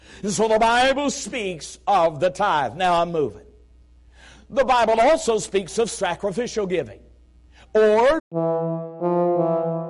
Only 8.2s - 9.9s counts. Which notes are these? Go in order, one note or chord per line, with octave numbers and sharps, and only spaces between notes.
E3
F3
E3